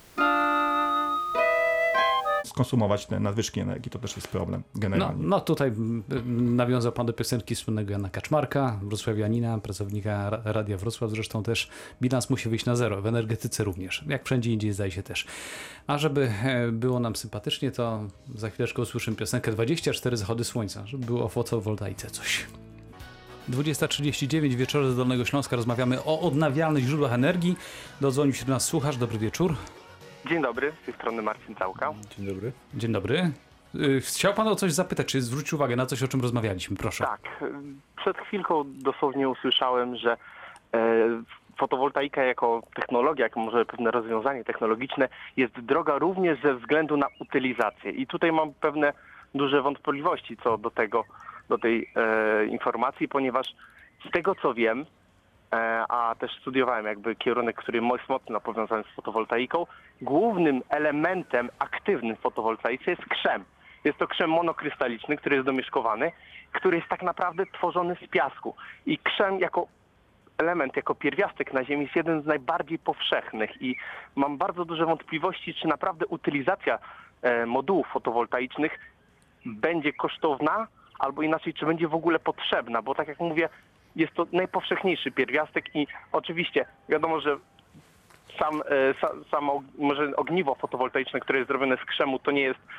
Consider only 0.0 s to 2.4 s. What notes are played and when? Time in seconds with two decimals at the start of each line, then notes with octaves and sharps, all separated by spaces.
0.18 D4 F4 F5 D#6
1.35 B4 D#5 E5
1.94 G5 G#5 C6
2.25 D5 D#6